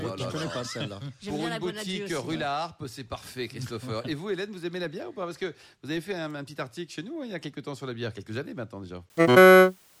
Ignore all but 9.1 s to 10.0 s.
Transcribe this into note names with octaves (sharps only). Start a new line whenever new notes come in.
E3
B2
F#3